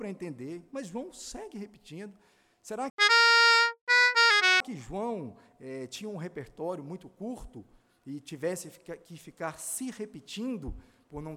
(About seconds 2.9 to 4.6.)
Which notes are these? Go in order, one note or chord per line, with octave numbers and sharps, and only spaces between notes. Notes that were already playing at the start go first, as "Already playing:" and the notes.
G#4
A#4
B4
A#4
G#4
F#4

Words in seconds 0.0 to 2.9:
para entender, mas João segue repetindo. Será